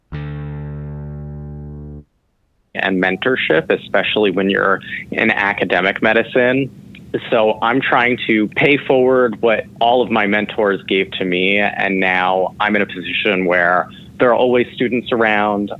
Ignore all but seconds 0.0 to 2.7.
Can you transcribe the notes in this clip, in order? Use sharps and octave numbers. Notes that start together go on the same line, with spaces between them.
D2 D3